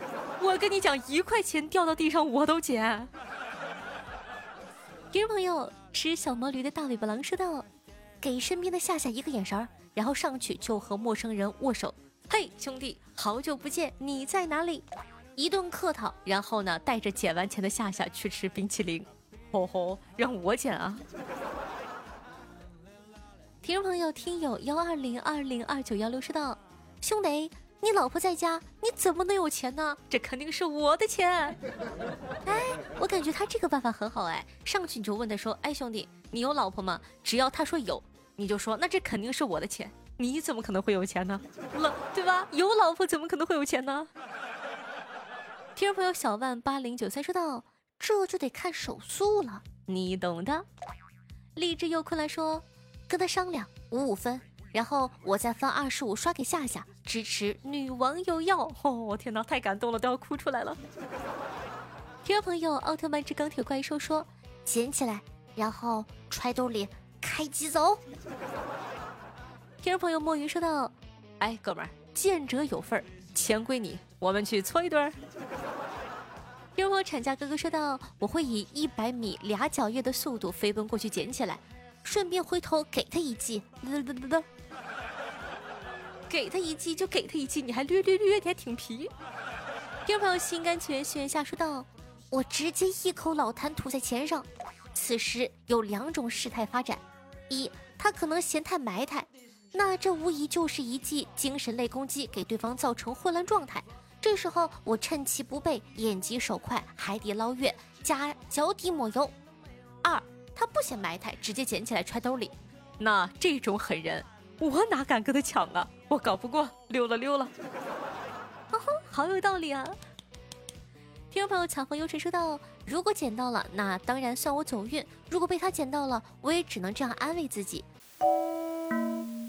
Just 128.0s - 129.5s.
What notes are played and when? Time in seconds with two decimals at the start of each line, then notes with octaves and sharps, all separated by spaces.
128.21 E4 D5 F#5
128.91 A#3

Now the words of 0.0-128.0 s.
我跟你讲，一块钱掉到地上我都捡。听众朋友，吃小毛驴的大尾巴狼说道。给身边的夏夏一个眼神儿，然后上去就和陌生人握手。嘿，兄弟，好久不见，你在哪里？一顿客套，然后呢，带着捡完钱的夏夏去吃冰淇淋。吼吼，让我捡啊！听众朋友，听友幺二零二零二九幺六说道：“兄弟，你老婆在家，你怎么能有钱呢？这肯定是我的钱。哎，我感觉他这个办法很好哎，上去你就问他说：哎，兄弟。你有老婆吗？只要他说有，你就说那这肯定是我的钱。你怎么可能会有钱呢？老，对吧？有老婆怎么可能会有钱呢？听众朋友小万八零九三说道：“这就得看手速了。你懂的。励志又困了，说跟他商量五五分，然后我再分二十五刷给夏夏，支持女王有药。哦，我天哪，太感动了，都要哭出来了。听众朋友，奥特曼之钢铁怪兽说捡起来，然后揣兜里，开机走。听众朋友，墨鱼说道：“哎，哥们儿，见者有份儿，钱归你，我们去搓一顿。”听众朋友，产假哥哥说道：“我会以一百米俩脚跃的速度飞奔过去捡起来，顺便回头给他一记。”嘚嘚嘚嘚，给他一记就给他一记，你还略略略，你还挺皮。听众朋友，心甘情愿许愿下说道。我直接一口老痰吐在钱上，此时有两种事态发展：一，他可能嫌太埋汰，那这无疑就是一记精神类攻击，给对方造成混乱状态。这时候我趁其不备，眼疾手快，海底捞月加脚底抹油。二，他不嫌埋汰，直接捡起来揣兜里，那这种狠人，我哪敢跟他抢啊？我搞不过，溜了溜了。哦吼，好有道理啊！听众朋友，巧逢优晨说道：“如果捡到了，那当然算我走运；如果被他捡到了，我也只能这样安慰自己。